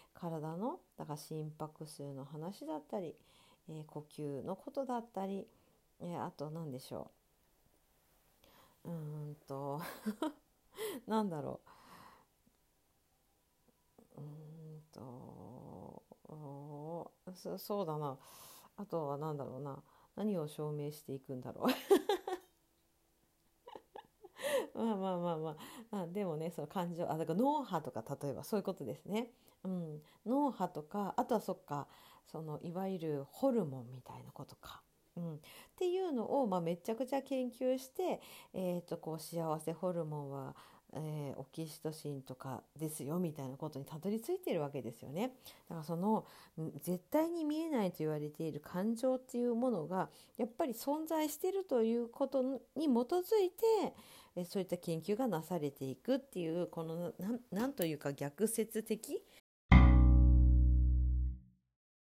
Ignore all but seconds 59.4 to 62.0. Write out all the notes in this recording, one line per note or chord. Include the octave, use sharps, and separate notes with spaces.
B1 C#3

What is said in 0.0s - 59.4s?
体のだから心拍数の話だったりえー、呼吸のことだったり、えー、あと何でしょう。うんとなんだろう。うんとそそうだな。あとは何だろうな。何を証明していくんだろうまあまあまあまあ、あ、でもねその感情あだから脳波とか例えばそういうことですね。うん、脳波とかあとはそっかそのいわゆるホルモンみたいなことか。うん、っていうのを、まあ、めちゃくちゃ研究して、えー、とこう幸せホルモンはえー、オキシトシンとかですよみたいなことにたどり着いてるわけですよね。だからその絶対に見えないと言われている感情っていうものがやっぱり存在してるということに基づいて、え、そういった研究がなされていくっていうこの何というか逆説的